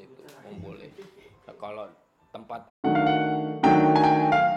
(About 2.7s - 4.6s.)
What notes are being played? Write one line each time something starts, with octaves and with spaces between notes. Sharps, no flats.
D#3 F#3 A3 D4 F#5
F5
F#5
D#3 F#3 A3 D4 G5
G#5
G5
F5